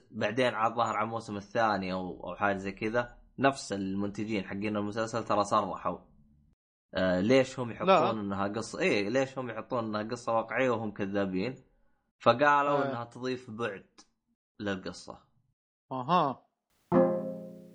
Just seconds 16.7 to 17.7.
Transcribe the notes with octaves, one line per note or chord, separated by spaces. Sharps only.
F3 G#3 C4